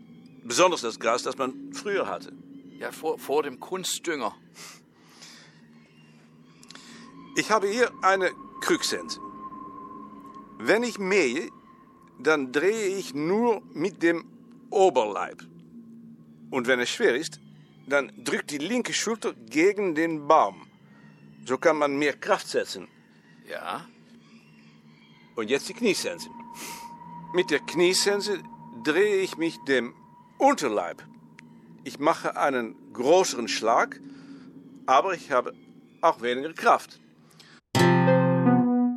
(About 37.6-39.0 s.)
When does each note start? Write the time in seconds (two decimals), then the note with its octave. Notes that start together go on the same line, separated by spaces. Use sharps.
37.75 C3 F3
38.07 C5
38.46 B3